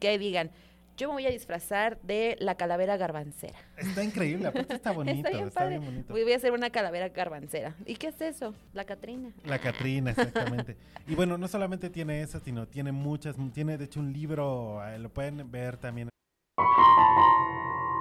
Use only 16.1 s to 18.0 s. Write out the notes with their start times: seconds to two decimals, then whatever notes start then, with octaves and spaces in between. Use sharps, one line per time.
16.58 B5 C#6
16.78 A#5 C6
16.97 A5 B5
17.16 A#5 C6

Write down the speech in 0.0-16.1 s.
que digan, yo me voy a disfrazar de la calavera garbancera. Está increíble, aparte está bonito, está bien está padre. bien bonito. Voy a hacer una calavera garbancera. ¿Y qué es eso? La Catrina. La Catrina, exactamente. y bueno, no solamente tiene esa, sino tiene muchas, tiene de hecho un libro, eh, lo pueden ver también